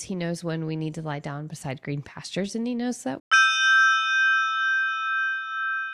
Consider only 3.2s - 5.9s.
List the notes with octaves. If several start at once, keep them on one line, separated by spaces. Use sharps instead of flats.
E6 G6 D#7